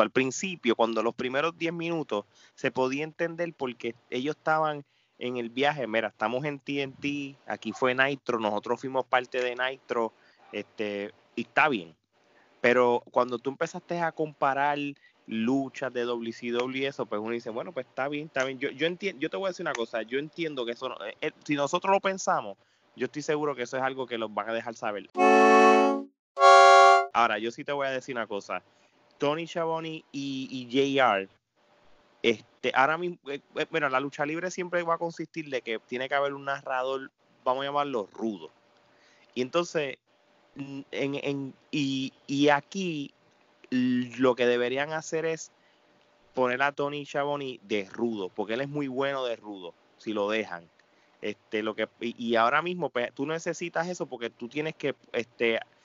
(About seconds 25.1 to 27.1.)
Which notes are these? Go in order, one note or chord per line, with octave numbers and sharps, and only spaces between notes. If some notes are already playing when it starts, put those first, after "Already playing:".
A3 C#4 F#4
G4 C#5 F5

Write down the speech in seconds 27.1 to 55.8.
Ahora, yo sí te voy a decir una cosa, Tony Schiavone y, JR, este, ahora mismo, eh, bueno, la lucha libre siempre va a consistir de que tiene que haber un narrador, vamos a llamarlo rudo. Y entonces, en, en, y, y aquí lo que deberían hacer es poner a Tony Chaboni de rudo, porque él es muy bueno de rudo, si lo dejan. Este, lo que, y, ahora mismo pues, tú necesitas eso porque tú tienes que, este,